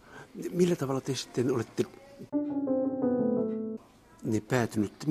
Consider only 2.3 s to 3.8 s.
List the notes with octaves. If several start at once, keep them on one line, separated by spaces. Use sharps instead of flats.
D4
C#4
C4
C4
B3
A3
A3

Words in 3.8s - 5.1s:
ne päätynyt,